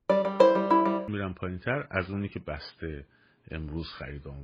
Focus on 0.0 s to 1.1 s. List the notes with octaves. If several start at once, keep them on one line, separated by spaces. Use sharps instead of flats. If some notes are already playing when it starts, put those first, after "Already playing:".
G3 D5
G3
E4 C5
G3
E4
G3